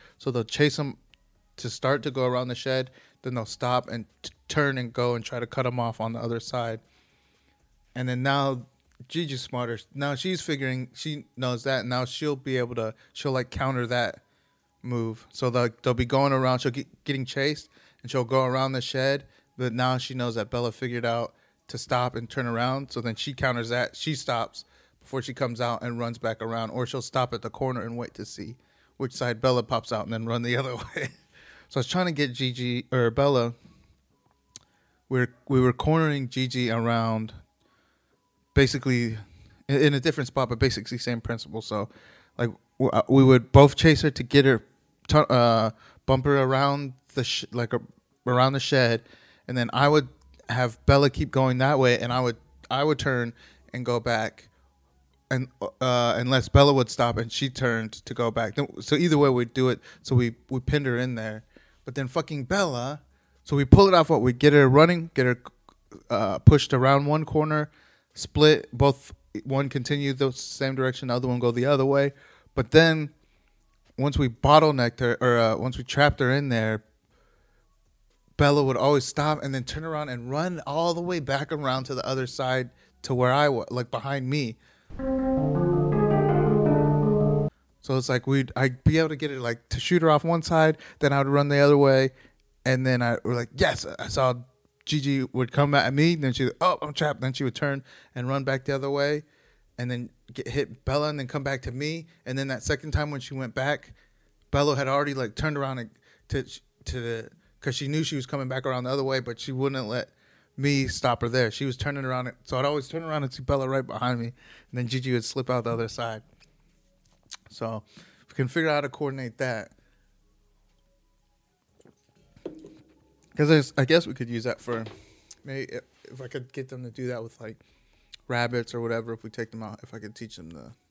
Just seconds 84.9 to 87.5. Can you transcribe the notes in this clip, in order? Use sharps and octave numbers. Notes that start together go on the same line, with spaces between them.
C4
C4
D3
F3
D3
G#3 G#4
D3 G4
D3 F4
G#3
D3 D4
D3
G#3
D3